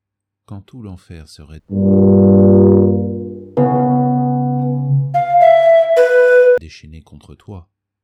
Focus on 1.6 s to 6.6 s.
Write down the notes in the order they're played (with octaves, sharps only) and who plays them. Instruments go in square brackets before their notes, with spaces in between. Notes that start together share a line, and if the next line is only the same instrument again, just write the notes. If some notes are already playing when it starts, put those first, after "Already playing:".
[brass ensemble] G2 A#2
[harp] C#3 [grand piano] B3
[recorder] F5
E5
B4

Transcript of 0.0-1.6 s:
Quand tout l'enfer serait